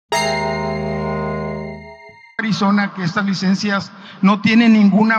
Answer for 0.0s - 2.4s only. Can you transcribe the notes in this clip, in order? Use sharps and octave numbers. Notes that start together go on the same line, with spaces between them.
D#2 D#3 G#3 G#4 E5 G5 A#5 C7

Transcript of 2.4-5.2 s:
Arizona que estas licencias no tienen ninguna